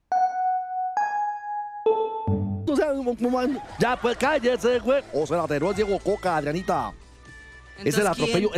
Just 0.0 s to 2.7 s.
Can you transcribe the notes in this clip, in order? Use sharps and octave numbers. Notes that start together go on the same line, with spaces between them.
F#5
G#5
A4
G2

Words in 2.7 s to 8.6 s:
O sea, ya, pues cállese, güey. O no es Diego Coca, Adrianita. Es el atropello, ¿quién?